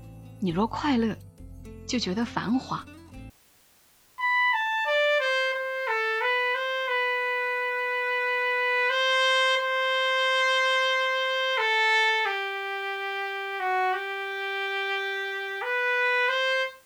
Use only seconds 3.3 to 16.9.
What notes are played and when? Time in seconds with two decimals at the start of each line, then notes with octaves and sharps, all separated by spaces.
4.19 B5
4.53 A5
4.86 D5
5.20 C5
5.54 C5
5.87 A4
6.21 B4
6.55 C5
6.88 B4
8.90 C5
9.57 C5
11.58 A4
12.26 G4
13.60 F#4
13.94 G4
15.62 B4
16.29 C5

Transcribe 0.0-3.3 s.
你若快乐，就觉得繁华；